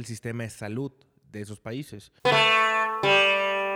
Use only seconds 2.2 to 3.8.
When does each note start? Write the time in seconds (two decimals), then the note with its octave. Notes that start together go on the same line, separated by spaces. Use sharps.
2.25 B3
2.32 A3
3.03 G3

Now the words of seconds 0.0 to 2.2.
el sistema de salud de esos países.